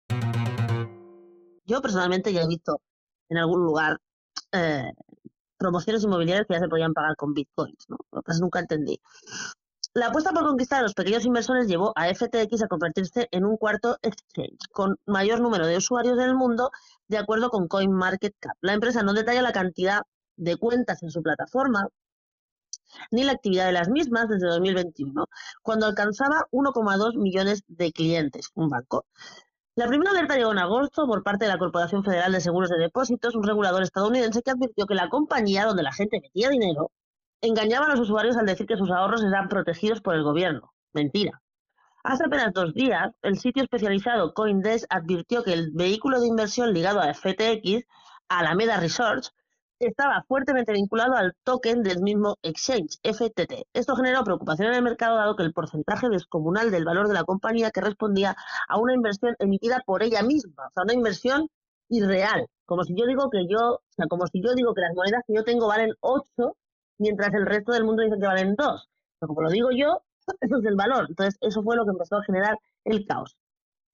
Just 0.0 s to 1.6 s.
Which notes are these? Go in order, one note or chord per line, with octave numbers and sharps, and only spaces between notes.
B2
A#2
A#2
B2
A#2
A#2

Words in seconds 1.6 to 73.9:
Yo personalmente ya he visto en algún lugar eh, promociones inmobiliarias que ya se podían pagar con bitcoins, ¿no? Lo que nunca entendí. La apuesta por conquistar a los pequeños inversores llevó a FTX a convertirse en un cuarto exchange con mayor número de usuarios en el mundo, de acuerdo con CoinMarketCap. La empresa no detalla la cantidad de cuentas en su plataforma ni la actividad de las mismas desde 2021, cuando alcanzaba 1,2 millones de clientes, un banco. La primera alerta llegó en agosto por parte de la Corporación Federal de Seguros de Depósitos, un regulador estadounidense que advirtió que la compañía donde la gente metía dinero engañaba a los usuarios al decir que sus ahorros eran protegidos por el gobierno. Mentira. Hace apenas dos días, el sitio especializado Coindesk advirtió que el vehículo de inversión ligado a FTX, Alameda Research, estaba fuertemente vinculado al token del mismo exchange, FTT. Esto generó preocupación en el mercado dado que el porcentaje descomunal del valor de la compañía que respondía a una inversión emitida por ella misma, o sea, una inversión irreal. Como si yo digo que yo, o sea, como si yo digo que las monedas que yo tengo valen 8, mientras el resto del mundo dice que valen 2. Pero como lo digo yo, eso es el valor. Entonces, eso fue lo que empezó a generar el caos.